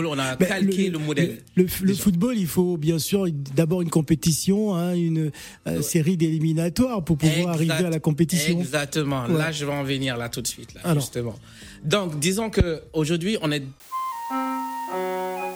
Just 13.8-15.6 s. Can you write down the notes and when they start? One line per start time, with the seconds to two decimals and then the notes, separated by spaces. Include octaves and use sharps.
13.92 C6
14.12 A#5
14.31 C4
14.90 F#3
15.36 G#5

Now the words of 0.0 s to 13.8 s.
On a calqué le, modèle. Le, football, il faut bien sûr d'abord une compétition, hein, une euh, série d'éliminatoires pour pouvoir arriver à la compétition. Exactement. Là, je vais en venir là tout de suite, là, justement. Donc, disons que aujourd'hui, on est